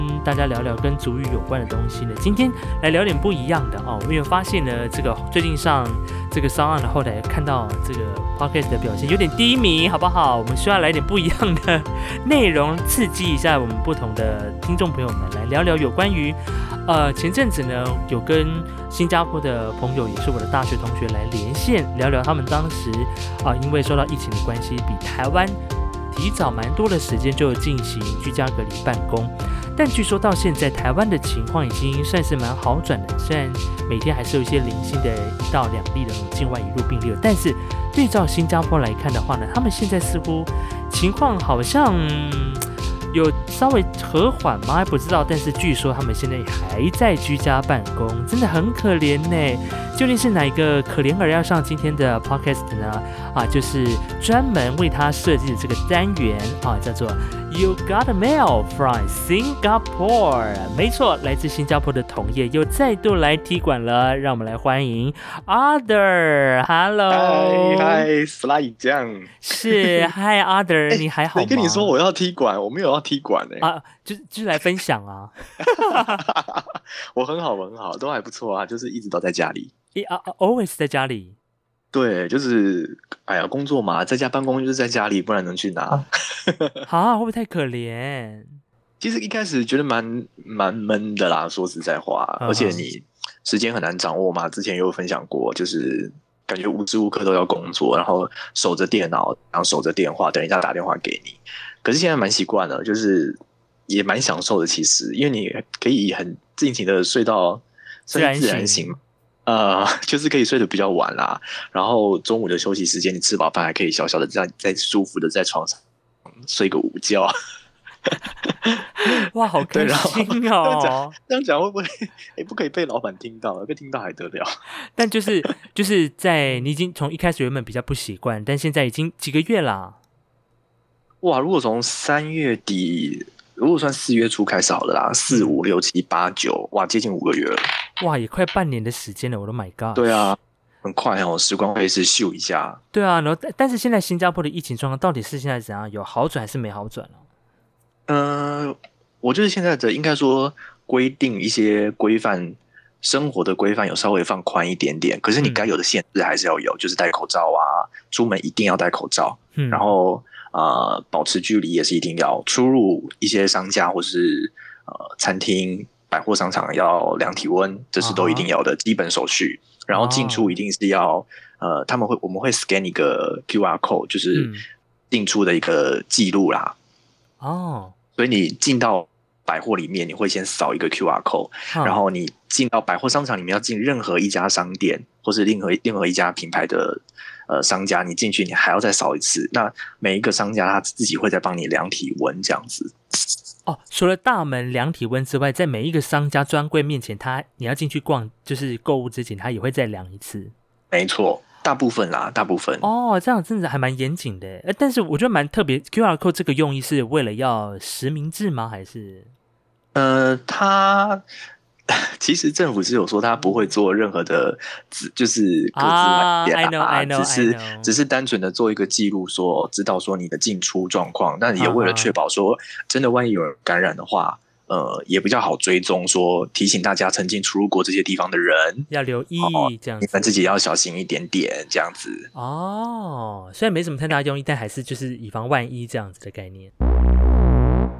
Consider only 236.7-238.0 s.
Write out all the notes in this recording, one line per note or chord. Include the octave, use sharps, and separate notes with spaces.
B1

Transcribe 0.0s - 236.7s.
大家聊聊跟主语有关的东西呢。今天来聊点不一样的哦。我们有发现呢，这个最近上这个上岸的后台看到这个 podcast 的表现有点低迷，好不好？我们需要来点不一样的内容，刺激一下我们不同的听众朋友们，来聊聊有关于呃前阵子呢有跟新加坡的朋友，也是我的大学同学来连线聊聊他们当时啊因为受到疫情的关系，比台湾。提早蛮多的时间就进行居家隔离办公，但据说到现在台湾的情况已经算是蛮好转的，虽然每天还是有一些零星的一到两例的境外引入病例，但是对照新加坡来看的话呢，他们现在似乎情况好像。有稍微和缓吗？还不知道，但是据说他们现在还在居家办公，真的很可怜呢。究竟是哪一个可怜儿要上今天的 podcast 呢？啊，就是专门为他设计的这个单元啊，叫做 You Got a Mail from Singapore。没错，来自新加坡的同业又再度来踢馆了，让我们来欢迎 Other。Hello，嗨，Sly 酱是 Hi Other， 你还好吗？跟你说我要踢馆，我没有要。踢馆呢？啊，就就是来分享啊！我很好，我很好，都还不错啊，就是一直都在家里。一啊，always 在家里。对，就是哎呀，工作嘛，在家办公就是在家里，不然能去哪？啊， 会不会太可怜？其实一开始觉得蛮蛮闷的啦，说实在话，而且你时间很难掌握嘛。之前有分享过，就是感觉无时无刻都要工作，然后守着电脑，然后守着电话，等人家打电话给你。可是现在蛮习惯了，就是也蛮享受的。其实，因为你可以很尽情的睡到自然醒，呃， 就是可以睡得比较晚啦。然后中午的休息时间，你吃饱饭还可以小小的在在舒服的在床上睡个午觉。哇，好 开心哦！这样讲会不会？哎，不可以被老板听到，被听到还得了？但就是就是在你已经从一开始原本比较不习惯，但现在已经几个月啦。哇！如果从三月底，如果算四月初开始好了啦，四五六七八九，哇，接近五个月了。哇，也快半年的时间了，我的 My God！对啊，很快哦，时光飞逝，秀一下。对啊，然后但是现在新加坡的疫情状况到底是现在怎样？有好转还是没好转呢？嗯，我就是现在的应该说规定一些规范生活的规范有稍微放宽一点点，可是你该有的限制还是要有，就是戴口罩啊，出门一定要戴口罩，嗯，然后。呃，保持距离也是一定要出入一些商家或是呃餐厅、百货商场要量体温，这是都一定要的基本手续。然后进出一定是要 呃，他们会我们会 scan 一个 QR code，就是 进出的一个记录啦。哦，所以你进到 百货里面，你会先扫一个 QR code，然后你进到百货商场里面要进任何一家商店或是任何任何一家品牌的。呃，商家你进去，你还要再扫一次。那每一个商家他自己会再帮你量体温，这样子。哦，除了大门量体温之外，在每一个商家专柜面前，他你要进去逛，就是购物之前，他也会再量一次。没错，大部分啦，大部分。哦，这样真的还蛮严谨的。呃，但是我觉得蛮特别，QR code 这个用意是为了要实名制吗？还是？呃，他。其实政府是有说他不会做任何的资，就是各自买点啊，只是只是单纯的做一个记录，说知道说你的进出状况，但也为了确保说真的万一有人感染的话，呃，也比较好追踪，说提醒大家曾经出入过这些地方的人要留意，这样你们自己要小心一点点，这样子。哦，虽然没什么太大用意，但还是就是以防万一这样子的概念。